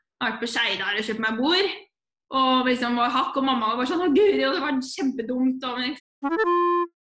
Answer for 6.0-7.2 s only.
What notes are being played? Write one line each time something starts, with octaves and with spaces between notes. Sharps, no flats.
C#4
E4
A4
F4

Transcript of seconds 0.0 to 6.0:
Har vært på Skeidar og kjøpt meg bord. Og liksom var hakk, og mamma var sånn 'Å, guri, det var kjempedumt.' Og, jeg